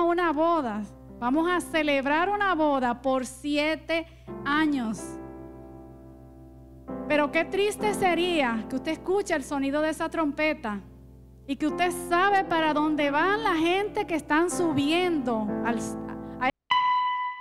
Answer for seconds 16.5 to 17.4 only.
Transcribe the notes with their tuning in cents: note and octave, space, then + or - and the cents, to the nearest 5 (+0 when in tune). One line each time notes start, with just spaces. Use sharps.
B5 +15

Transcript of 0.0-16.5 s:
una boda, vamos a celebrar una boda por siete años. Pero qué triste sería que usted escuche el sonido de esa trompeta y que usted sabe para dónde van la gente que están subiendo a